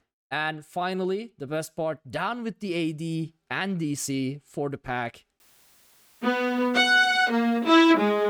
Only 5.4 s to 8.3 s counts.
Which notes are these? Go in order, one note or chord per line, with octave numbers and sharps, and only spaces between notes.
B3
F#5
A#3
E4
G#3